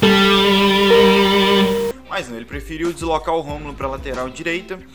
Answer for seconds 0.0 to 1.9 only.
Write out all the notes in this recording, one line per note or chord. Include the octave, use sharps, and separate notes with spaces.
G3 A4
A#4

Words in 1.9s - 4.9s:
mas não, ele preferiu deslocar o Rômulo para lateral direita.